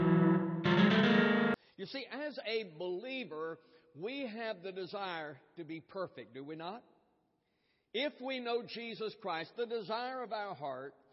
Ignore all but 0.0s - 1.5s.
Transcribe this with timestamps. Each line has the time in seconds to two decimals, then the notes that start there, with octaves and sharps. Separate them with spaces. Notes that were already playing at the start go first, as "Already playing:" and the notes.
Already playing: E3 F#3
0.65 F3 G3
0.77 F#3 G#3
0.90 G3 A3
1.03 G#3 A#3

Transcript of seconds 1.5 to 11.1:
You see, as a believer, we have the desire to be perfect, do we not? If we know Jesus Christ, the desire of our heart